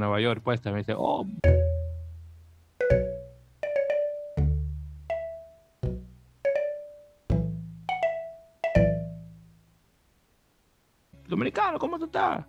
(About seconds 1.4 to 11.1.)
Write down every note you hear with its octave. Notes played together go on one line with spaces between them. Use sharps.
E2 B2 C#5
B4
B1 B2 C#5
D5
C#5
D5
D2 D3
E5
B1 B2
C#5
D5
B1 A2 E3
F#5
E5
E5
B1 A2 E3 D5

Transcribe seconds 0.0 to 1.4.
de Nueva York puesta. Me dice, oh,